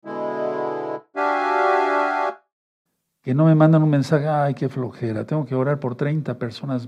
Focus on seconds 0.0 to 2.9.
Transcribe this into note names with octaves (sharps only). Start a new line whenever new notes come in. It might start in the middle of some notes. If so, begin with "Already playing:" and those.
B2 D3 G#3 E4
D4 F#4 G4 E5 F5 G#5